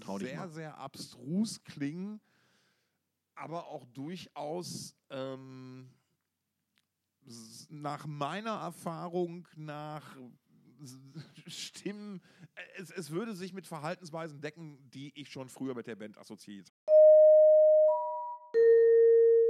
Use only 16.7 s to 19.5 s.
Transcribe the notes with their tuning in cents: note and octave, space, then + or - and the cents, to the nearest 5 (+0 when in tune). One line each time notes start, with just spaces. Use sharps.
D#5 -15
B5 -40
A#4 -25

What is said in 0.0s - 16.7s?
sehr, sehr abstrus klingen, aber auch durchaus ähm, nach meiner Erfahrung, nach Stimmen, es, es würde sich mit Verhaltensweisen decken, die ich schon früher mit der Band assoziiert